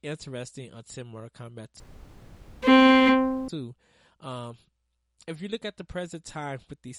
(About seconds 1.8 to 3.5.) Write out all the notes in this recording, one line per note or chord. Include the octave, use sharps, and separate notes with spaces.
C4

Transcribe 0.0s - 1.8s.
interesting until Mortal Kombat